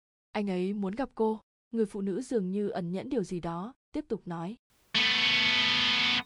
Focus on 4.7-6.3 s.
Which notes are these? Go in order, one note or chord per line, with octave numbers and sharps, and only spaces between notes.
A3 B3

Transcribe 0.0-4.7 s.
Anh ấy muốn gặp cô. Người phụ nữ dường như ẩn nhẫn điều gì đó, tiếp tục nói.